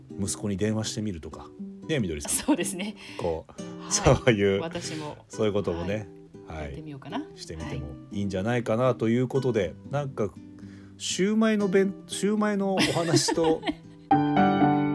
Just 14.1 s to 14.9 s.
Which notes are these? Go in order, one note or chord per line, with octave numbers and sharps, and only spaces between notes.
D3 G5
G3 F#5
D3 F#5